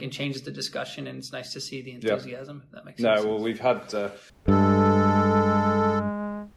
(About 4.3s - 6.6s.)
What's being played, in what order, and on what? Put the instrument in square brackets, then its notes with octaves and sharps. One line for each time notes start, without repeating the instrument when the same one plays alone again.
[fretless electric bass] G2 [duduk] G#3 [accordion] A4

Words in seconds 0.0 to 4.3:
and changes the discussion, and it's nice to see the enthusiasm. If that makes no, sense. No, well, we've had uh,